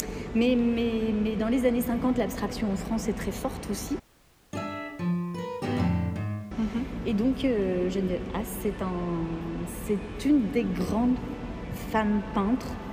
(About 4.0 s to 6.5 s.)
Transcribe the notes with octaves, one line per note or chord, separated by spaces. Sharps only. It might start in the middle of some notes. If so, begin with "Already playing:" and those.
D4 G#4 E5
F3
A#4 B4
G#2 D#3 B3 F#4 G4
F2 A2 D3
G#2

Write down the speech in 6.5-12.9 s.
Mhm. Et donc, euh, Geneviève c'est un, une des grandes femmes peintres